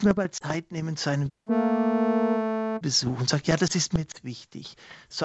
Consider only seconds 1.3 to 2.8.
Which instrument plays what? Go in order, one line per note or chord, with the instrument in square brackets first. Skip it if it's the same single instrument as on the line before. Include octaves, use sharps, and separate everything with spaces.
[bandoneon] A3 [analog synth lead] A#3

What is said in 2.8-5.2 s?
Besuch und sage, ja, das ist mir jetzt wichtig. So